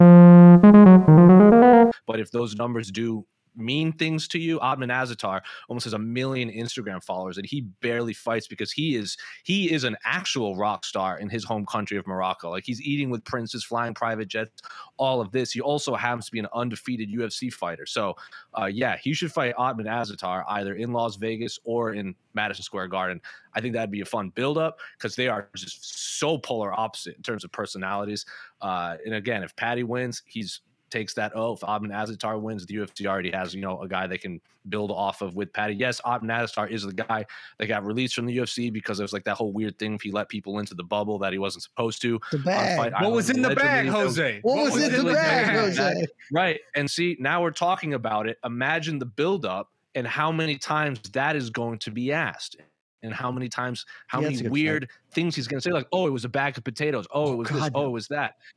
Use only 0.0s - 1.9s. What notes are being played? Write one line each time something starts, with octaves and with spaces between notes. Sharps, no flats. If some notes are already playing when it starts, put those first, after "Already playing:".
Already playing: F3
G#3
G#3
F#3
D#3
F3
F#3
G#3
A#3
B3
A#3